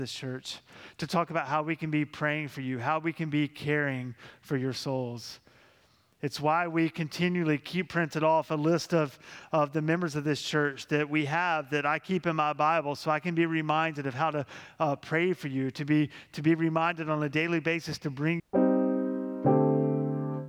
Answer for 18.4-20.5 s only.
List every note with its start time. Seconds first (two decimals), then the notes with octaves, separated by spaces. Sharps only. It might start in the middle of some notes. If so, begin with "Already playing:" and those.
18.53 G3 C4 D#4
19.44 D3 A3 C4 G4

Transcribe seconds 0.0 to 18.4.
this church, to talk about how we can be praying for you, how we can be caring for your souls. It's why we continually keep printed off a list of, of the members of this church that we have that I keep in my Bible so I can be reminded of how to uh, pray for you, to be, to be reminded on a daily basis to bring